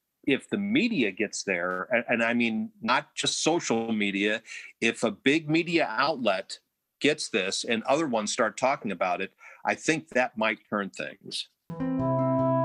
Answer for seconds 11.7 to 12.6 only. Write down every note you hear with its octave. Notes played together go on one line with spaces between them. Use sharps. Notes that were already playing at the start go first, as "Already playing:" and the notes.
Already playing: E3
C4
C3 E4
C4
C3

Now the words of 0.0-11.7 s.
if the media gets there, and, and I mean not just social media, if a big media outlet gets this and other ones start talking about it, I think that might turn things.